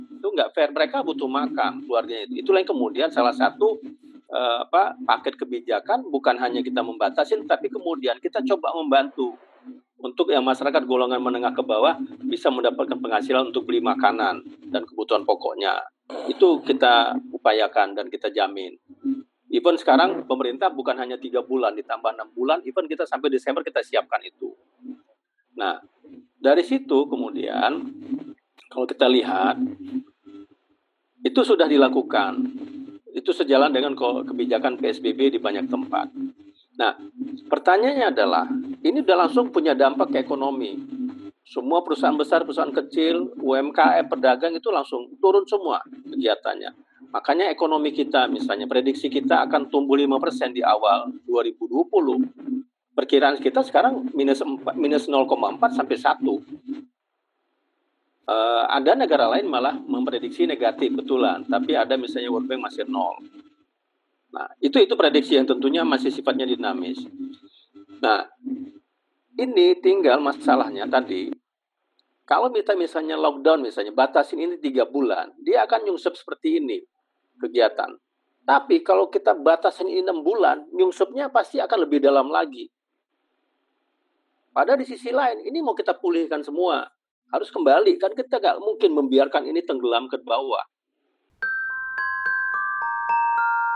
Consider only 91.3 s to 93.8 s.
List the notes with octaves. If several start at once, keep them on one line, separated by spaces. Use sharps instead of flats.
E6 G6
C6
C6 G#6
G6
D6
A#5
A#5
F6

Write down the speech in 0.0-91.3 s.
itu nggak fair. Mereka butuh makan, keluarganya itu. Itulah yang kemudian salah satu uh, apa paket kebijakan bukan hanya kita membatasin, tapi kemudian kita coba membantu untuk yang masyarakat golongan menengah ke bawah bisa mendapatkan penghasilan untuk beli makanan dan kebutuhan pokoknya. Itu kita upayakan dan kita jamin. Even sekarang pemerintah bukan hanya tiga bulan ditambah enam bulan, even kita sampai Desember kita siapkan itu. Nah, dari situ kemudian kalau kita lihat itu sudah dilakukan. Itu sejalan dengan kebijakan PSBB di banyak tempat. Nah, pertanyaannya adalah ini sudah langsung punya dampak ke ekonomi. Semua perusahaan besar, perusahaan kecil, UMKM, pedagang itu langsung turun semua kegiatannya. Makanya ekonomi kita misalnya prediksi kita akan tumbuh 5% di awal 2020. Perkiraan kita sekarang minus 4, minus 0,4 sampai 1. Uh, eh, ada negara lain malah memprediksi negatif betulan, tapi ada misalnya World Bank masih nol. Nah, itu itu prediksi yang tentunya masih sifatnya dinamis. Nah, ini tinggal masalahnya tadi kalau kita misalnya lockdown misalnya batasin ini tiga bulan, dia akan nyungsep seperti ini kegiatan. Tapi kalau kita batasin ini enam bulan, nyungsupnya pasti akan lebih dalam lagi. Pada di sisi lain, ini mau kita pulihkan semua. Harus kembali, kan kita nggak mungkin membiarkan ini tenggelam ke bawah.